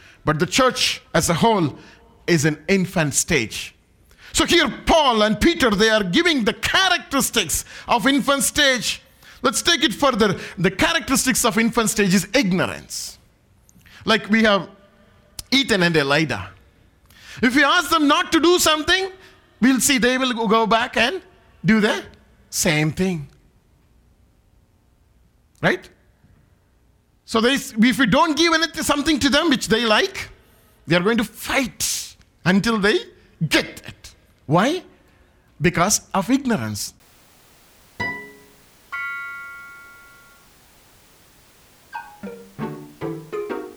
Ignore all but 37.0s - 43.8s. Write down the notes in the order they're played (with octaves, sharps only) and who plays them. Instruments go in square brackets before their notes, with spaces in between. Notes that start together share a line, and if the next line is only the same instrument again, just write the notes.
[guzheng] B5
[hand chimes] C#6 F6 B6 C#7
[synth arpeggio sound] G#5 A#5 C#6 F#6 G6
G3 A#4
D3 D#3 A3 A#3 D4 F#4
D3 D#3 F3 E4 G4 A4
F4 G#4 D7
A#3 C4 D#4 F#4 G#4 A#4